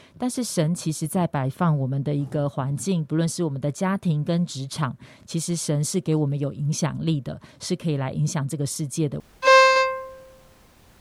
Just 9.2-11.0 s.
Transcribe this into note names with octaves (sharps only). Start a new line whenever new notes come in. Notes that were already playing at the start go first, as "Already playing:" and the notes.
C5